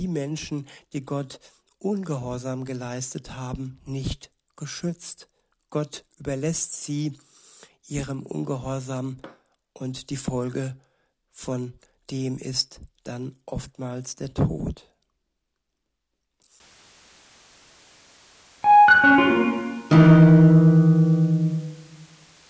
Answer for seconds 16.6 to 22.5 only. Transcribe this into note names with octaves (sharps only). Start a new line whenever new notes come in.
G#5
F#6
C#4
F4
A#3
D#3 E3